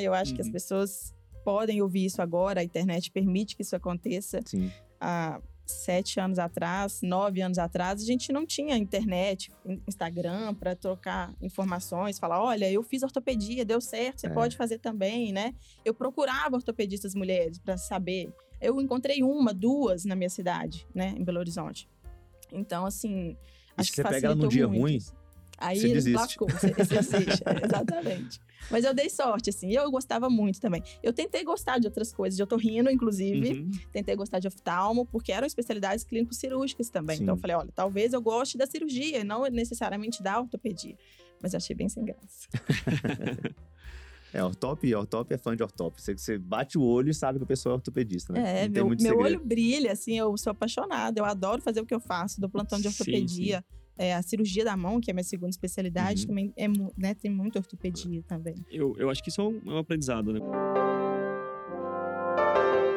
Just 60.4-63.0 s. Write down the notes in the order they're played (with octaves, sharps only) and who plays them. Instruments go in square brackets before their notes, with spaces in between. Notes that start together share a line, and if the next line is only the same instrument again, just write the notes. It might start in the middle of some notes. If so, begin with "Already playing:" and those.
Already playing: [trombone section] D3 G3 C4
[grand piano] D4 G4
G4 C5
[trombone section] G2 F3 C4 F4
[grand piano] A4 D5
G4 C5
G4 C5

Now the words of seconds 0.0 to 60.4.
Eu acho uhum. que as uhum. pessoas podem ouvir isso agora, a internet permite que isso aconteça. Sim. Ah, sete anos atrás, nove anos atrás, a gente não tinha internet, Instagram para trocar informações, falar, olha, eu fiz ortopedia, deu certo, você é. pode fazer também, né? Eu procurava ortopedistas mulheres para saber. Eu encontrei uma, duas na minha cidade, né, em Belo Horizonte. Então, assim, acho que você pega ela no dia muito. ruim, Aí ele desiste. emplacou. Você, você desiste, é, exatamente. Mas eu dei sorte, assim. Eu gostava muito também. Eu tentei gostar de outras coisas, de otorrino, inclusive. Uhum. Tentei gostar de oftalmo, porque eram especialidades clínico-cirúrgicas também. Sim. Então eu falei, olha, talvez eu goste da cirurgia, e não necessariamente da ortopedia. Mas eu achei bem sem graça. É, ortop, ortop é fã de ortop. Você, você bate o olho e sabe que a pessoa é ortopedista, né? É, Não meu, meu olho brilha, assim, eu sou apaixonada. Eu adoro fazer o que eu faço, do plantão de Sim, ortopedia. É, a cirurgia da mão, que é a minha segunda especialidade, Uhum. também é, né, tem muita ortopedia também. Eu, eu acho que isso é um, é um aprendizado, né?